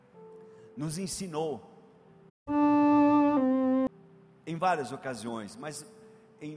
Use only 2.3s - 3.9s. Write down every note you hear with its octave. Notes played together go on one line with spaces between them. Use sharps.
D4
C4